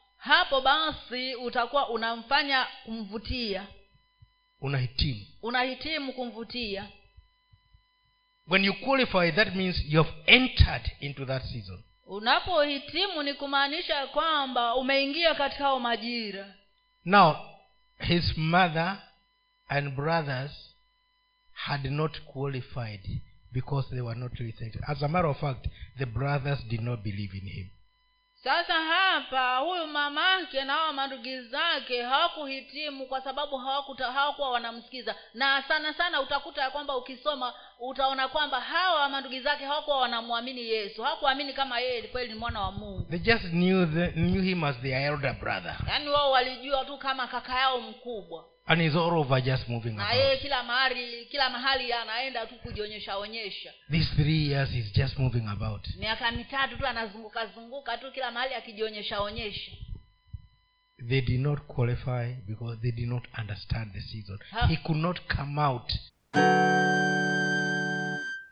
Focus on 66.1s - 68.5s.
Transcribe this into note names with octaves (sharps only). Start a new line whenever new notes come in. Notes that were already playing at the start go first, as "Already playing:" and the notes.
D3 F#3 B4 G6